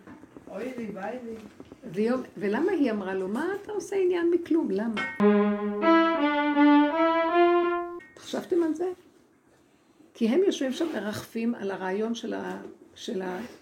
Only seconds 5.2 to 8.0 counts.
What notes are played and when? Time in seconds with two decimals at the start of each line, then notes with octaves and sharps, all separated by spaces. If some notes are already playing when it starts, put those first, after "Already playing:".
Already playing: G#3
5.83 E4
6.19 D4
6.57 D4
6.95 E4
7.33 F4